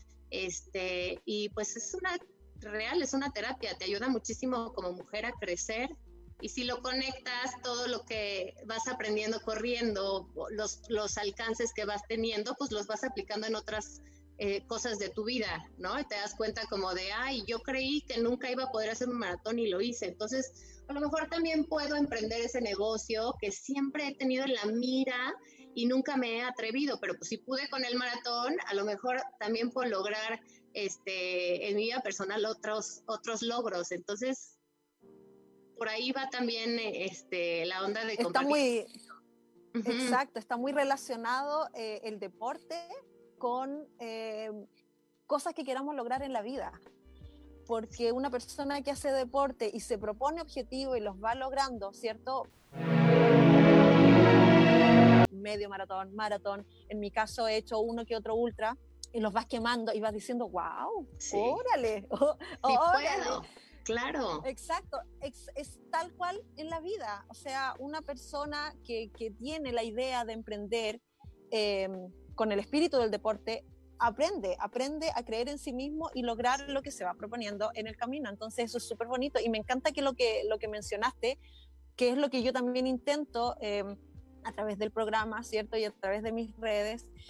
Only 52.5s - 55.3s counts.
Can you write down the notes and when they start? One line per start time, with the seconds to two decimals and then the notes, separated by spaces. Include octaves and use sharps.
52.71 C#3 E3 A#3
53.24 E3 G#3 C#4 E4
53.78 A#2 F#3 C#4 E4 A#4
54.31 E3 A#3 E4 A#4 E5
54.85 A#2 A#3 C#4 F#4